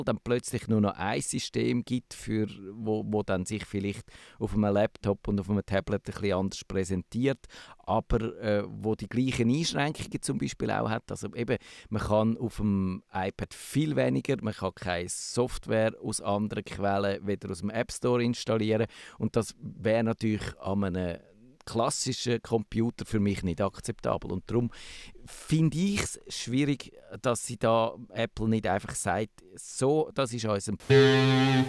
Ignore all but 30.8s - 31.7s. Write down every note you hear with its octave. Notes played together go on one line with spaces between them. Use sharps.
C3 G#4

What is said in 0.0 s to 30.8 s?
dann plötzlich nur noch ein System gibt, für, wo, wo dann sich vielleicht auf einem Laptop und auf einem Tablet ein bisschen anders präsentiert, aber äh, wo die gleichen Einschränkungen zum Beispiel auch hat. Also eben, man kann auf dem iPad viel weniger, man kann keine Software aus anderen Quellen, weder aus dem App Store installieren und das wäre natürlich an einem klassischen Computer für mich nicht akzeptabel. Und darum finde ich es schwierig, dass sie da Apple nicht einfach sagt, so, das ist unser